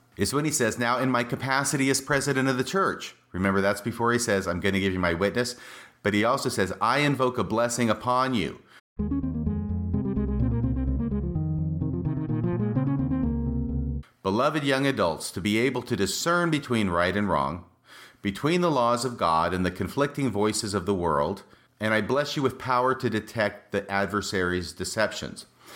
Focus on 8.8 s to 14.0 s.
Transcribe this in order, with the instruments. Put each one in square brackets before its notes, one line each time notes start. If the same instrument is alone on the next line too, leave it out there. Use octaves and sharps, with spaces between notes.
[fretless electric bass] D#2 G#3
C#4
D#2 C4
A#3
F2 G#3
F2
C3 G#3
G3
C2 G#3
G#3
A#2 C4
A#3
C2 C4
C4
C#2 C4
A#3
C#2 G#3
F3
F2 D#3
F2
C3 D#3
F3
C3 D#3
D#3
A#2 D#3
F3
A#2
G#3
C#3 C4
C#4
D#2 C4
C4
C#2 A#3
C3
C#2